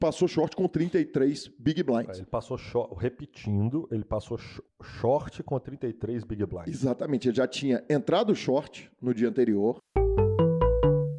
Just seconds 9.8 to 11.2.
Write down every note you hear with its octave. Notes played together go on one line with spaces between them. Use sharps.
A1 G4
G2 A4
E3 B4
A1 B4
D3 B4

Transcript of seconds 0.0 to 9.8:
Passou short com 33 big blinds. Ele passou short, repetindo, ele passou short com 33 big blinds. Exatamente. Ele já tinha entrado short no dia anterior.